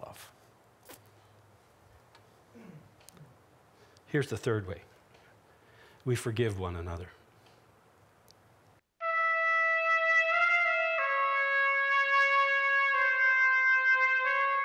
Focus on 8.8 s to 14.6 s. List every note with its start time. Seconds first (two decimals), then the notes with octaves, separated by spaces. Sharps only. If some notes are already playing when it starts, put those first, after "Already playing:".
9.03 E5
10.32 F5
10.65 E5
10.99 C#5
12.94 C5
14.25 C#5